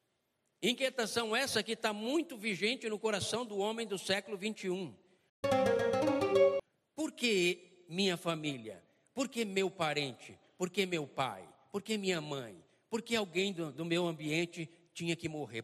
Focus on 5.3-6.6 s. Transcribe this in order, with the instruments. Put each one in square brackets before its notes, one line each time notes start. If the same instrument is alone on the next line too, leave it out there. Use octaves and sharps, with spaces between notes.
[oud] C#4
C4
A#3
A#3
C4
D#4
C#4
G4
C#5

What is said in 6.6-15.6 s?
Por que minha família? Por que meu parente? Por que meu pai? Por que minha mãe? Por que alguém do, do meu ambiente tinha que morrer?